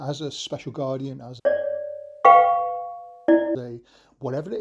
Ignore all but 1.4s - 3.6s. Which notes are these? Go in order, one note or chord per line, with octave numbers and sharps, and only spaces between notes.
C#5 D5
B4 F5 G5 C#6
E4 D5